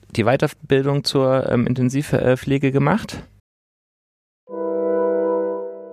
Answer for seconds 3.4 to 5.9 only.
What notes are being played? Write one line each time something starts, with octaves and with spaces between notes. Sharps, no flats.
G3 E4 A#4 B4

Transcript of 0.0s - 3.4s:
die Weiterbildung zur ähm, Intensivpflege gemacht.